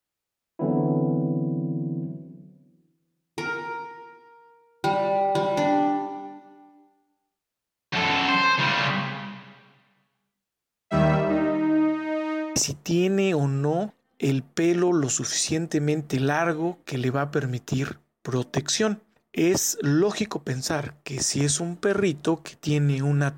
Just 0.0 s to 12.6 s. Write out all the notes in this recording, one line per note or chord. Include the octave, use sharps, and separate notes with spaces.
D3 E3 F#3 B3 C4 E4
A#4
G3
G3
D4
F#2 A4
C5
C#3 G3
D#2 D#3 G3 E5
D#4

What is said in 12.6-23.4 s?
si tiene o no el pelo lo suficientemente largo que le va a permitir protección. Es lógico pensar que si es un perrito que tiene una